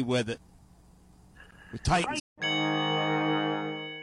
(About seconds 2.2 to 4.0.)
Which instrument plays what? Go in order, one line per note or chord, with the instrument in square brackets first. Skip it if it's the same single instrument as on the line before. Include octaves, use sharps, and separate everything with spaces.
[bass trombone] G#2 [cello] D#3 [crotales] G#6 C#7 F#7